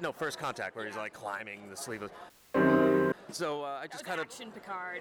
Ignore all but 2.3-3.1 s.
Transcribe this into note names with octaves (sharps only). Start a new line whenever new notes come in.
F#2 D#3 G3 C4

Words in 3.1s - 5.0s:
So uh, I just kind of action Picard.